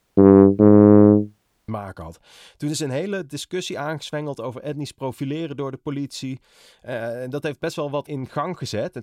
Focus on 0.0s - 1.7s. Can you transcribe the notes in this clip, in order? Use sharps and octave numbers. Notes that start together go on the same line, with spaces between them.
G2
G#2